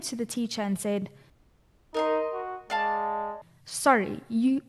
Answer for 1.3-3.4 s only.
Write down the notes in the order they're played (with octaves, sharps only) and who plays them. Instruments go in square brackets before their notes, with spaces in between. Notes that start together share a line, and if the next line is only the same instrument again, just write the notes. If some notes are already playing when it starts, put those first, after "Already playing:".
[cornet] D#4 [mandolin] A#4 D#5 C6
[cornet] F#4
[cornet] G#3 [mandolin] D5 F5 A5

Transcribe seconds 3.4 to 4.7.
"Sorry, you